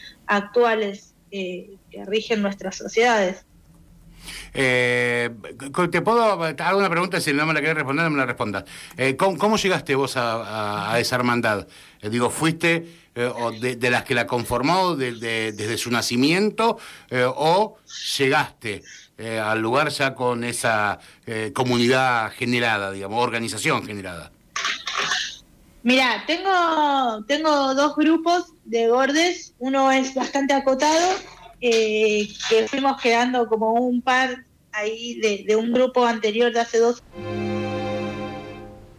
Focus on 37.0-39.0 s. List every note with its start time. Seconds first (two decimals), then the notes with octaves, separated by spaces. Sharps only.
37.16 G#2 D3 G#3 F4 C5 G5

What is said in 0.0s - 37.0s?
actuales eh, que rigen nuestras sociedades. Eh, te puedo hago una pregunta, si no me la querés responder, no me la respondas. Eh, ¿cómo, llegaste vos a, esa hermandad? Eh, digo, ¿fuiste de, de, las que la conformó desde su nacimiento o llegaste al lugar ya con esa comunidad generada, digamos, organización generada? Mira, tengo, tengo dos grupos de gordes, uno es bastante acotado eh, que fuimos quedando como un par ahí de, un grupo anterior de hace dos